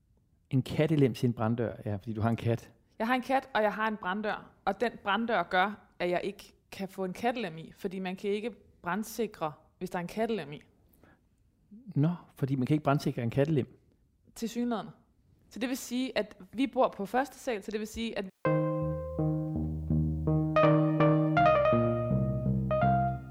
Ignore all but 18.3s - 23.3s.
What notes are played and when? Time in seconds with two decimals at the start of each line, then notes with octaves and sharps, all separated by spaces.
18.45 D#3 C5
18.82 D#2
19.19 D#3
19.55 D#2
19.91 D#2
20.27 D#3
20.56 D#5
20.63 D#3 D5
21.00 D#3 D5
21.37 C2 F5
21.46 D#5
21.55 D5
21.65 D#5
21.73 A#2
22.10 C2
22.46 C2
22.71 D#5
22.81 C2 F5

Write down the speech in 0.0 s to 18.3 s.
En kattelem til en branddør, ja, fordi du har en kat. Jeg har en kat, og jeg har en branddør. Og den branddør gør, at jeg ikke kan få en kattelem i, fordi man kan ikke brandsikre, hvis der er en kattelem i. Nå, fordi man kan ikke brandsikre en kattelem? Til synligheden. Så det vil sige, at vi bor på første sal, så det vil sige, at